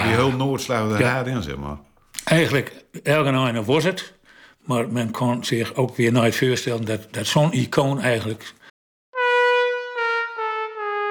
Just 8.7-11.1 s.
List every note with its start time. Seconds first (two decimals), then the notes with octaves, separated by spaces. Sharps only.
9.16 B4
9.97 A#4
10.37 A4
10.77 G#4